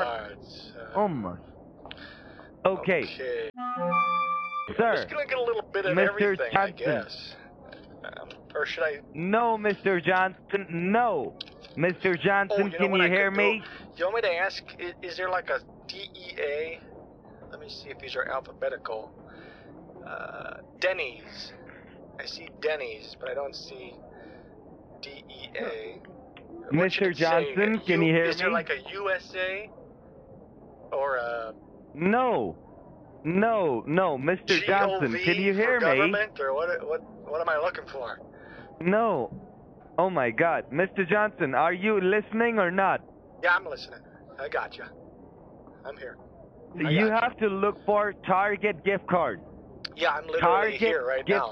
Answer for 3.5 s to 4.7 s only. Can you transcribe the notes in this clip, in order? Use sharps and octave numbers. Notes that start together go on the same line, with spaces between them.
B3
F3
D6
D6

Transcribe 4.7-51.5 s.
I'm sir. just gonna get a little bit of Mr. everything, I Johnson. guess. Um, or should I? No, Mr. Johnson. No, Mr. Oh, Johnson. you know can you I hear me? do? You want me to ask? Is, is there like a DEA? Let me see if these are alphabetical. Uh, Denny's. I see Denny's, but I don't see DEA. Mr. Johnson, can you hear me? Is there like a USA or a No, no, no, Mr. Johnson. Can you hear me? government, or what? What? What am I looking for? No. Oh my God, Mr. Johnson, are you listening or not? Yeah, I'm listening. I got you. I'm here. I you have to look for Target gift cards. Yeah, I'm literally Target here right gift now.